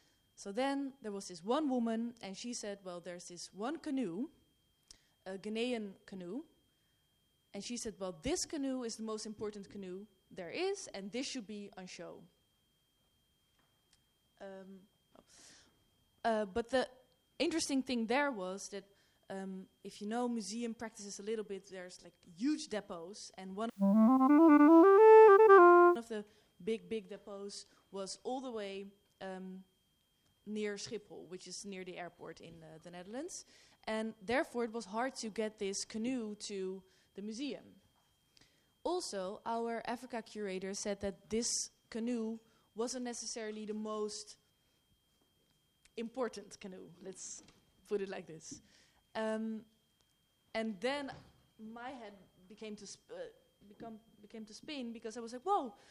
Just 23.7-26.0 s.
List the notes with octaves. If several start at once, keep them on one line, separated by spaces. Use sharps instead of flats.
G3
A3
C4
C4
D4
E4
D4
D4
E4
G4
A4
G4
A4
G4
F4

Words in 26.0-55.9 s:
of the big, big depots was all the way um, near Schiphol, which is near the airport in uh, the Netherlands. And therefore, it was hard to get this canoe to the museum. Also, our Africa curator said that this canoe wasn't necessarily the most important canoe. Let's put it like this. Um, and then my head became to sp- uh, become became to spin because I was like, whoa,